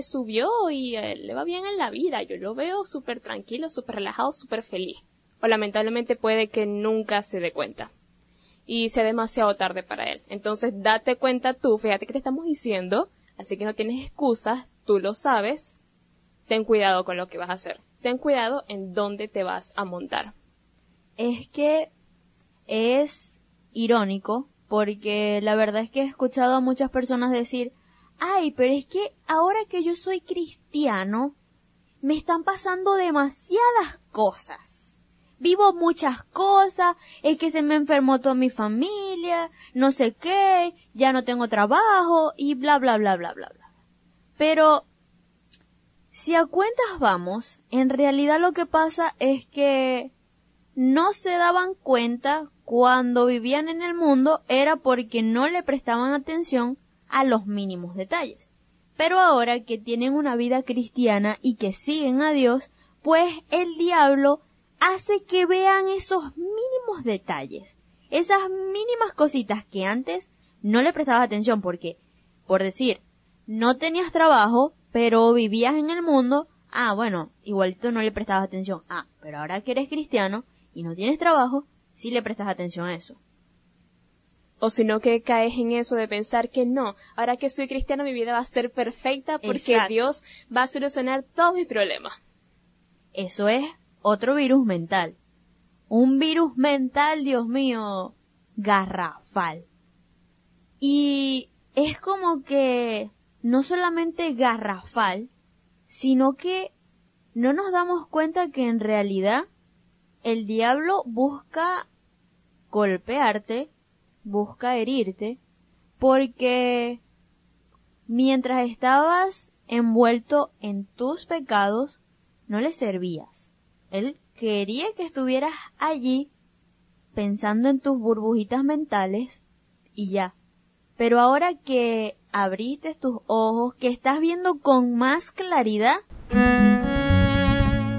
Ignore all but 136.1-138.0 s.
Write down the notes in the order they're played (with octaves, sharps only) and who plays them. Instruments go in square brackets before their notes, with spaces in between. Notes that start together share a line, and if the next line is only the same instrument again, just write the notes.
[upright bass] G#3 [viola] B3
[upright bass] A3
G#3
[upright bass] E3 [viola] C#4
[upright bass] D3
F#2
A2
F#2
A2
A2
G#2
A2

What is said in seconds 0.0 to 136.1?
subió y él le va bien en la vida. Yo lo veo súper tranquilo, súper relajado, súper feliz. O lamentablemente puede que nunca se dé cuenta. Y sea demasiado tarde para él. Entonces date cuenta tú, fíjate que te estamos diciendo, así que no tienes excusas, tú lo sabes. Ten cuidado con lo que vas a hacer. Ten cuidado en dónde te vas a montar. es que es irónico porque la verdad es que he escuchado a muchas personas decir, ay, pero es que ahora que yo soy cristiano, me están pasando demasiadas cosas. Vivo muchas cosas, es que se me enfermó toda mi familia, no sé qué, ya no tengo trabajo y bla bla bla bla bla bla. Pero, si a cuentas vamos, en realidad lo que pasa es que no se daban cuenta cuando vivían en el mundo era porque no le prestaban atención a los mínimos detalles. Pero ahora que tienen una vida cristiana y que siguen a Dios, pues el diablo hace que vean esos mínimos detalles, esas mínimas cositas que antes no le prestabas atención porque, por decir, no tenías trabajo, pero vivías en el mundo, ah, bueno, igualito no le prestabas atención. Ah, pero ahora que eres cristiano y no tienes trabajo, sí le prestas atención a eso. O si no que caes en eso de pensar que no, ahora que soy cristiano mi vida va a ser perfecta porque Exacto. Dios va a solucionar todos mis problemas. Eso es otro virus mental. Un virus mental, Dios mío, garrafal. Y es como que no solamente garrafal, sino que no nos damos cuenta que en realidad el diablo busca golpearte, busca herirte, porque mientras estabas envuelto en tus pecados, no le servías. Él quería que estuvieras allí pensando en tus burbujitas mentales y ya. Pero ahora que abriste tus ojos, que estás viendo con más claridad,